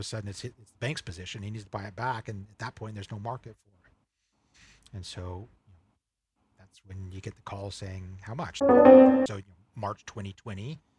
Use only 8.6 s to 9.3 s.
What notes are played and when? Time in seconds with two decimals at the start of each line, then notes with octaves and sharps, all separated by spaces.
8.61 C#4
8.69 B3
8.77 D4
8.85 C4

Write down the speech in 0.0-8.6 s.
a sudden, it's, it's the bank's position. He needs to buy it back, and at that point, there's no market for it. And so, you know, that's when you get the call saying how much.